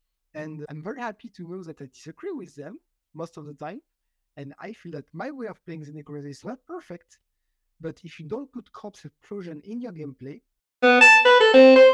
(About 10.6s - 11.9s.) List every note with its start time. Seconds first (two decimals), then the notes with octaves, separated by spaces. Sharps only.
10.83 B3
11.01 A5
11.25 B4
11.40 A4
11.54 C4
11.76 C5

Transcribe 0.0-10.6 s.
And I'm very happy to know that I disagree with them most of the mm-hmm. time. And I feel that my way of playing the Necromancer is not perfect. But if you don't put corpse explosion in your gameplay,